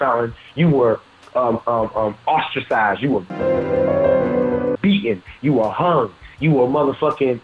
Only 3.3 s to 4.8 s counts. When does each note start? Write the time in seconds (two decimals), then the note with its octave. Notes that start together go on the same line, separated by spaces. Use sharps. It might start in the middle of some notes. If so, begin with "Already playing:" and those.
Already playing: F#2 D#3 G3 C4 F4
3.40 C5
3.55 B4
3.72 C5
3.88 C#5
4.04 C5
4.19 D3 F#3 B3 D4 B4
4.52 B4